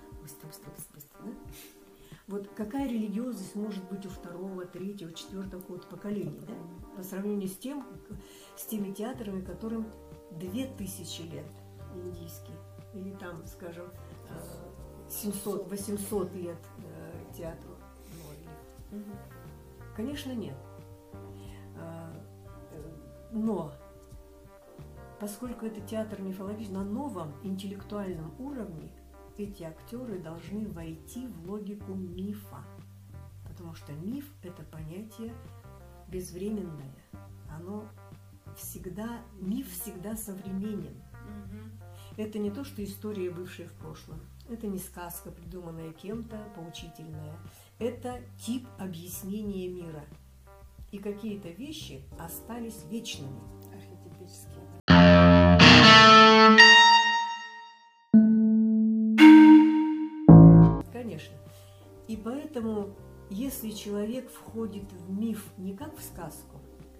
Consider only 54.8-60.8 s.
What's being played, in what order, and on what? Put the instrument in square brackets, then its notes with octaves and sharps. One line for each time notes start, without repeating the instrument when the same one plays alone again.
[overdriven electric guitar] F2
B1 D#3
A3
A#5
[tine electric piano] A3
[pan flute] D#4
[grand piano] A1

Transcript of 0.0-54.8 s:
быстро, быстро, быстро, быстро, да? Вот какая религиозность может быть у второго, третьего, четвертого какого-то поколения, да? По сравнению с тем, с теми театрами, которым две тысячи лет индийский, или там, скажем, э, 700, 800 лет э, театру. Конечно, нет. Э, Но поскольку это театр мифологический, на новом интеллектуальном уровне эти актеры должны войти в логику мифа. Потому что миф– это понятие безвременное. Оно всегда, миф всегда современен. Это не то, что история, бывшая в прошлом. Это не сказка, придуманная кем-то, поучительная. Это тип объяснения мира. И какие-то вещи остались вечными. Архетипические.